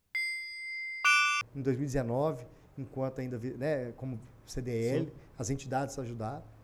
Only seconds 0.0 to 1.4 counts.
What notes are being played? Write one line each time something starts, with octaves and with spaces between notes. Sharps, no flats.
C7
D6 F#6 D7 E7 G7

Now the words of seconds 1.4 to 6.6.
em 2019, enquanto ainda, né, como CDL, Sim. as entidades ajudaram.